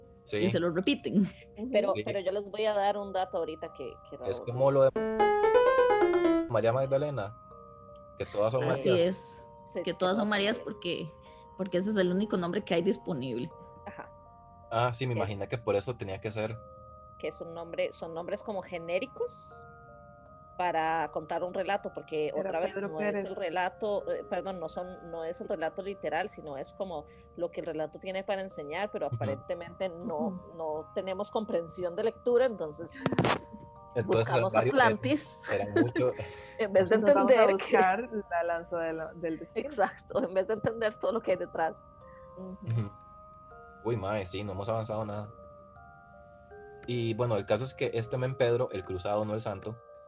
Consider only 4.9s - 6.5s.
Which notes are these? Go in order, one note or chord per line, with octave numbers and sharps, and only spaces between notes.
A3
G#4
A4
B4
C5
B4
G#4
F4
F4
E4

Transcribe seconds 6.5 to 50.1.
María Magdalena, que todas son Así Marías. es. Sí, Que todas son Marías porque, porque ese es el único nombre que hay disponible. Ajá. Ah, sí, me Es- imaginé que por eso tenía que ser. que son nombres, son nombres como genéricos para contar un relato, porque Era otra vez Pedro no Pérez. es el relato, eh, perdón, no son, no es el relato literal, sino es como lo que el relato tiene para enseñar, pero aparentemente no, no tenemos comprensión de lectura, entonces Entonces, buscamos eran- Atlantis eran en vez de entender que- la lanza de la- del destino. exacto, en vez de entender todo lo que hay detrás. Uy, mae, sí, no hemos avanzado nada. Y bueno, el caso es que este men Pedro, el cruzado, no el santo,